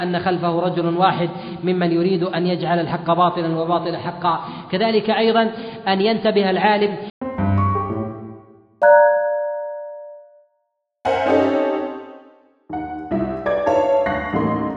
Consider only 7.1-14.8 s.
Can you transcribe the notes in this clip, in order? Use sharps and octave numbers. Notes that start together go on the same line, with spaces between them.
C4
G2
C#6
G4
A2
D5 F5 A#5 F#6 G#6
A#4 C5 E5 F#5 G#5
C4 C#4 D#4 G4 A4
D#2 F#5
C2 E4 E5
B4 D5 D6 G#6
B4 C#5 E5 F5 A5
D2 F5 C#6 F#6 A#6 C7
A1 D#2 A3 A#3 C6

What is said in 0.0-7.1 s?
أن خلفه رجل واحد ممن يريد أن يجعل الحق باطلا وباطل حقا. كذلك أيضا أن ينتبه العالم